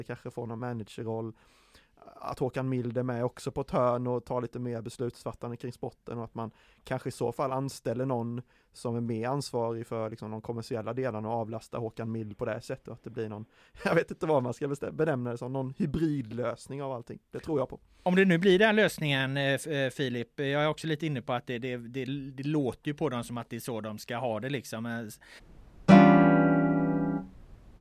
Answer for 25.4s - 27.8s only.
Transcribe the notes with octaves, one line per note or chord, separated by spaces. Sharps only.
E3 G3 B3 C#4 D4 F4